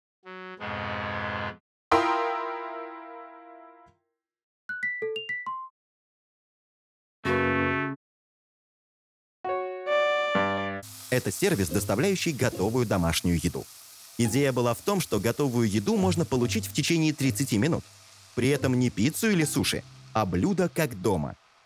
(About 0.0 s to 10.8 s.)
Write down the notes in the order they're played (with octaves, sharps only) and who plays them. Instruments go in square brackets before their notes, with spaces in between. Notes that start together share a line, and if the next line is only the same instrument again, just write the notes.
[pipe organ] F#3
F2 G#2 B2 G#3 B3
[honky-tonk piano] E4 F4 A#4 G5 C6 D#6
[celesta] F#6
B6
A4
F7
B6
C6
[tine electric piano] F#2 A#3 B4 [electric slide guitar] C#3 [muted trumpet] A3 [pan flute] F#4
[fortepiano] F#4 C#5
[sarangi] D5
[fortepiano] G2